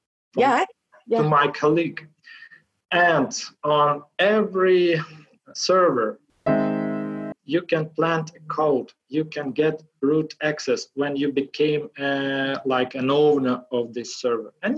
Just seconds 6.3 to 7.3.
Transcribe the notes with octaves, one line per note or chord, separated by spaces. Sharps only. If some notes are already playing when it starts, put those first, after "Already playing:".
D#3 G#3 C4 E5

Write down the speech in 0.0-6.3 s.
yeah, yeah. to my colleague. And on every server